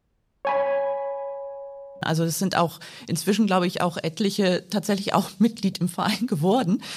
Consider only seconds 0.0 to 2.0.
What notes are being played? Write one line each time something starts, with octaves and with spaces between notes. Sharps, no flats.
C#5 G#5 B5